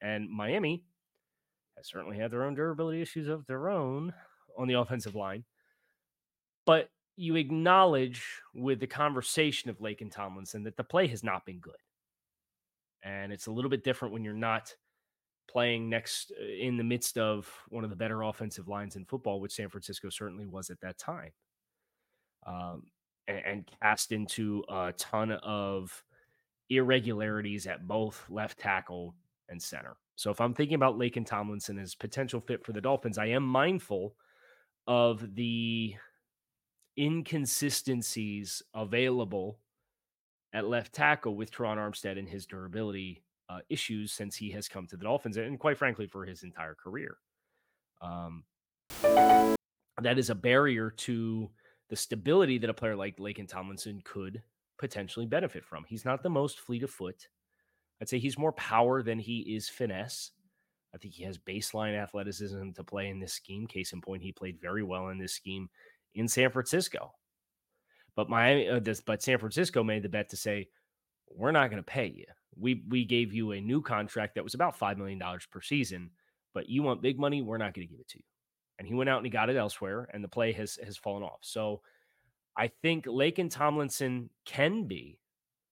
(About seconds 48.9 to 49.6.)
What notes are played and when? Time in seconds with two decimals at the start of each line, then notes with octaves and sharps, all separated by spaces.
49.03 A3 C#4 E4 D5
49.17 F#5
49.29 F#5